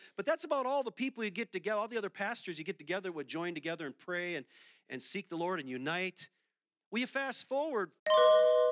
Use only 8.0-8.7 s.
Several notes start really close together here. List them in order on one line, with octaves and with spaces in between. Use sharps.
D#5 C6 D6 B4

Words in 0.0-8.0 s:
But that's about all the people you get together, all the other pastors you get together would join together and pray and, and seek the Lord and unite. Well, you fast forward